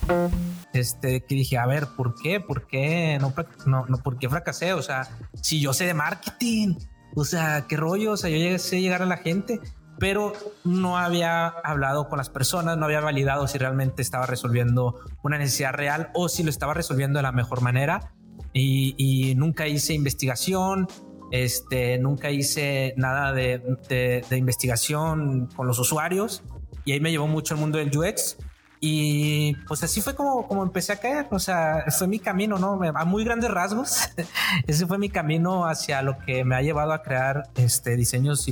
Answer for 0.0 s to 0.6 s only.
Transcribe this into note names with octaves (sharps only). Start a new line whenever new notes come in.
D#3
F3
F3